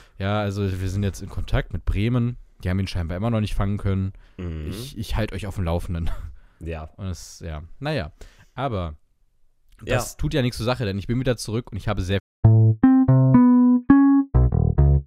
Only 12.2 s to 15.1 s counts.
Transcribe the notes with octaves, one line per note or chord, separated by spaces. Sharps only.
A2
C4
C3
B3
C#4
B1
D#1
C#2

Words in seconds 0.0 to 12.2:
ja, also wir sind jetzt in Kontakt mit Bremen, die haben ihn scheinbar immer noch nicht fangen können. Mhm. Ich, ich halte euch auf dem Laufenden. ja. Und es, ja, naja. Aber das tut ja nichts zur Sache, denn ich bin wieder zurück und ich habe sehr